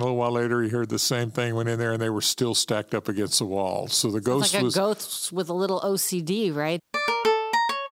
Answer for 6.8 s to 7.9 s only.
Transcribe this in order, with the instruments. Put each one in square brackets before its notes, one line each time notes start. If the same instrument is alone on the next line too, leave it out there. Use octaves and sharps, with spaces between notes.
[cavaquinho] D5
A#4
A4
A#5
C#5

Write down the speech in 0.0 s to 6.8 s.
A little while later, he heard the same thing, went in there, and they were still stacked up against the wall. So the ghost like a was. ghost with a little OCD, right?